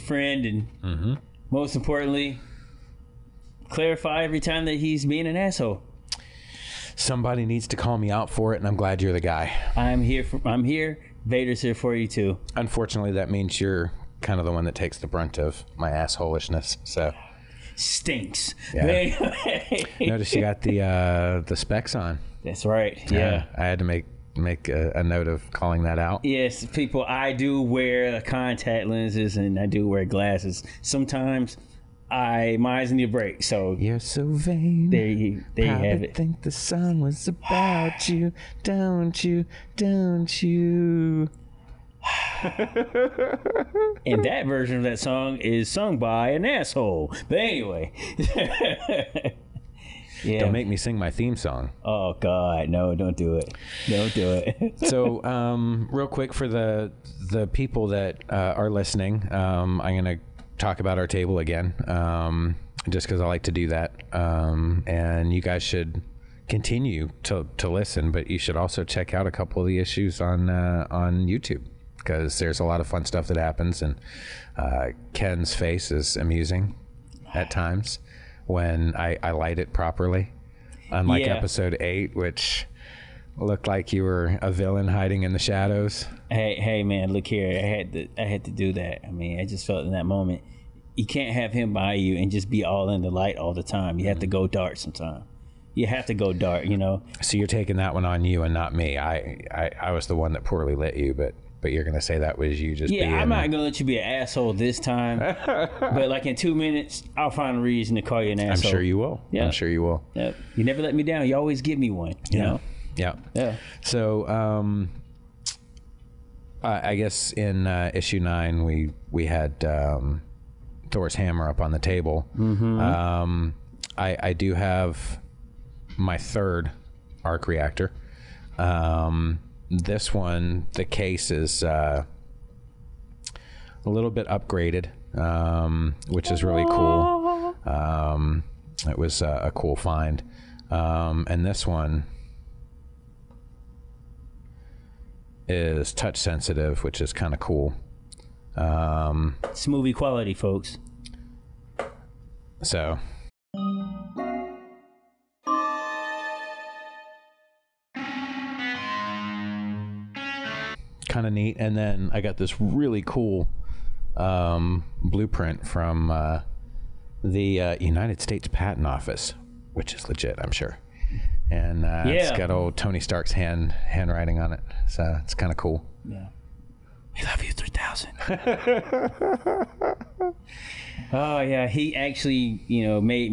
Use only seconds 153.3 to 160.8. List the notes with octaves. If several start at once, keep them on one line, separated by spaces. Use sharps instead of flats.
G3 D#6
A#1
B3 C#4 F#4 D#5 F5
D#4 D#5 A5 C6 D6
C4 C#4
B3
G#2 C6
C#4
D3 A3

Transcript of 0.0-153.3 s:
friend, and mm-hmm. most importantly, clarify every time that he's being an asshole. Somebody needs to call me out for it, and I'm glad you're the guy. I'm here. For, I'm here. Vader's here for you too. Unfortunately, that means you're kind of the one that takes the brunt of my assholishness. So Stinks. Yeah. Notice you got the uh, the specs on. That's right. Yeah. I had to make make a, a note of calling that out. Yes, people. I do wear contact lenses and I do wear glasses. Sometimes I my eyes need a break. So You're so vain. there you there you Probably have it. think the song was about you, don't you? Don't you? And that version of that song is sung by an asshole. But anyway. yeah. Don't make me sing my theme song. oh God, no! Don't do it. Don't do it. so um, real quick for the the people that uh, are listening um, i'm going to talk about our table again um, just because i like to do that um, and you guys should continue to, to listen but you should also check out a couple of the issues on uh, on youtube because there's a lot of fun stuff that happens and uh, ken's face is amusing at times when i, I light it properly unlike Yeah. episode 8 which looked like you were a villain hiding in the shadows. hey, hey, man! Look here. I had to. I had to do that. I mean, I just felt in that moment. You can't have him by you and just be all in the light all the time. You have to go dark sometime. You have to go dark. You know. So you're taking that one on you and not me. I I, I was the one that poorly lit you, but but you're gonna say that was you just Yeah, being. I'm not gonna let you be an asshole this time. but like in two minutes, I'll find a reason to call you an asshole. I'm sure you will. Yeah. I'm sure you will. Yep. You never let me down. You always give me one. You know. Yeah. Yeah. So um, I I guess in uh, issue nine we we had um, Thor's hammer up on the table. Um, I I do have my third arc reactor. Um, this one, the case is uh, a little bit upgraded, um, which is really cool. Um, it was uh, a cool find. Um, and this one is touch sensitive, which is kind of cool. Um, It's movie quality, folks. so